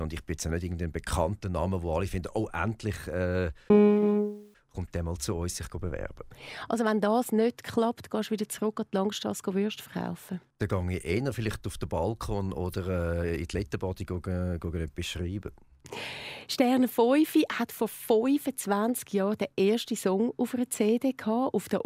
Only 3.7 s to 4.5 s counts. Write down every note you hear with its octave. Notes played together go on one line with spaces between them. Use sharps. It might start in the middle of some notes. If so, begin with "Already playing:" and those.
Already playing: G#3